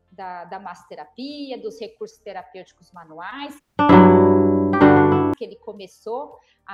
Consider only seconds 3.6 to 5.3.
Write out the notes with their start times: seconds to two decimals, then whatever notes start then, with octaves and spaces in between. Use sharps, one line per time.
3.79 D4
3.89 G2 F#3 E4
4.73 G4
4.81 G2 D3 G3 F#4
4.96 D4
5.12 E4